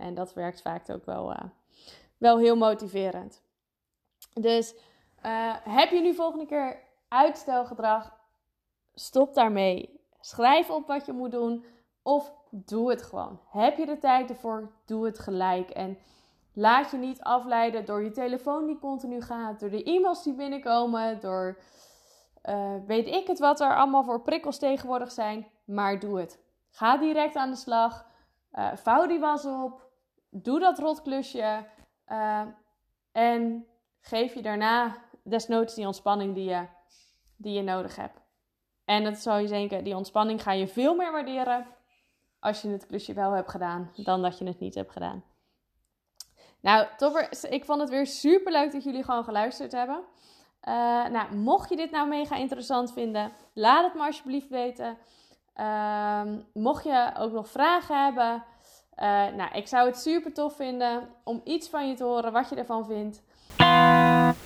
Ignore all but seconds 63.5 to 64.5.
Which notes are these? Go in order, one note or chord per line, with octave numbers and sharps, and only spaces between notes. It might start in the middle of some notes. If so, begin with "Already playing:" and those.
E3 B3 F5 C6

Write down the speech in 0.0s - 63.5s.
En dat werkt vaak ook wel, uh, wel heel motiverend. Dus uh, heb je nu volgende keer uitstelgedrag? Stop daarmee. Schrijf op wat je moet doen. Of doe het gewoon. Heb je de tijd ervoor? Doe het gelijk. En laat je niet afleiden door je telefoon die continu gaat, door de e-mails die binnenkomen, door uh, weet ik het wat er allemaal voor prikkels tegenwoordig zijn. Maar doe het. Ga direct aan de slag. Uh, vouw die was op. Doe dat rotklusje. Uh, en geef je daarna desnoods die ontspanning die je, die je nodig hebt. En dat zal je zeker, die ontspanning ga je veel meer waarderen als je het klusje wel hebt gedaan, dan dat je het niet hebt gedaan. Nou, toppers, ik vond het weer super leuk dat jullie gewoon geluisterd hebben. Uh, nou, mocht je dit nou mega interessant vinden, laat het me alsjeblieft weten. Uh, mocht je ook nog vragen hebben, uh, nou, ik zou het super tof vinden om iets van je te horen, wat je ervan vindt.